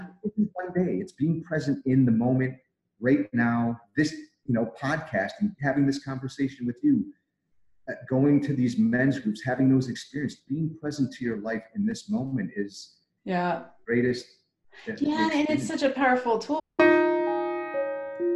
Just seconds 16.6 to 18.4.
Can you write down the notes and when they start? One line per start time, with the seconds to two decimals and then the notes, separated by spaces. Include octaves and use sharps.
16.79 D#4 F4
17.27 G#5
17.74 C#5
18.20 F4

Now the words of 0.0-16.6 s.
I mean, one day it's being present in the moment right now this you know podcasting having this conversation with you going to these men's groups having those experiences being present to your life in this moment is Yeah. the greatest Yeah, and it's such a powerful tool.